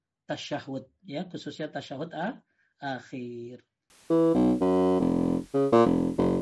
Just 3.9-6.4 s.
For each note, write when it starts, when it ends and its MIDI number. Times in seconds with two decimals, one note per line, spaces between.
4.10 4.32 52
4.34 4.53 35
4.61 4.95 42
5.00 5.37 29
5.54 5.67 49
5.72 5.84 46
5.86 6.09 29
6.18 6.39 30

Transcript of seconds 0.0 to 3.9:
tasyahud, ya khususnya tasyahud ah, akhir.